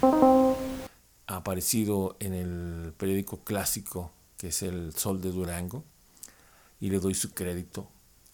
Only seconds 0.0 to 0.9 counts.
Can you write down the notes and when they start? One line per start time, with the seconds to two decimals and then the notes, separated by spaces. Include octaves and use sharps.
0.03 C4
0.13 D#4
0.22 C4